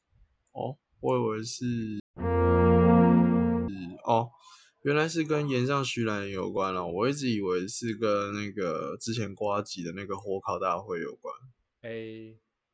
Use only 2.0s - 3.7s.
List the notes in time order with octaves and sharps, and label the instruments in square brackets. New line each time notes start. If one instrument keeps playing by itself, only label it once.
[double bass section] F2 A#3